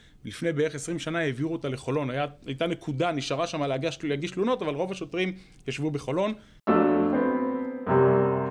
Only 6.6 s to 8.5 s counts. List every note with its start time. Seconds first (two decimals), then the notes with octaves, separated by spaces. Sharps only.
6.67 F2 F#3 A3 D4 E6
7.13 B3 C4
7.87 F#2 C3 G3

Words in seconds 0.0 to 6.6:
לפני בערך 20 שנה העבירו אותה לחולון, היה, הייתה נקודה, נשארה שם להגיש, להגיש תלונות, אבל רוב השוטרים ישבו בחולון.